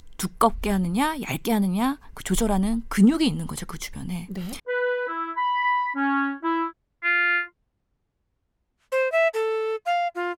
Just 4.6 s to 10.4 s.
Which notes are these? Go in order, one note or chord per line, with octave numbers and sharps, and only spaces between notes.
B4
E4
B5
C#4
E4
F4
C5
E5
A4
F5
F4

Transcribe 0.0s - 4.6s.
두껍게 하느냐 얇게 하느냐 그 조절하는 근육이 있는 거죠 그 주변에 네.